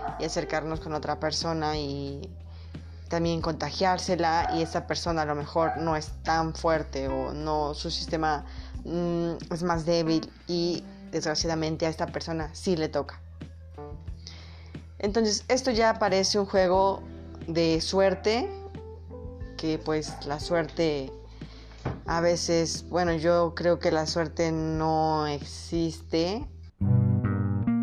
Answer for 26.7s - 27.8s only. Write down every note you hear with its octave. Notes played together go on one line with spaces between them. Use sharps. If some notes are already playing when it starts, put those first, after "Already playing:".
G2 B2
G2 A#2
A#3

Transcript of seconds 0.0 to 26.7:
y acercarnos con otra persona y también contagiársela y esa persona a lo mejor no es tan fuerte o no su sistema mm, es más débil y desgraciadamente a esta persona sí le toca. Entonces esto ya parece un juego de suerte que pues la suerte a veces, bueno, yo creo que la suerte no existe.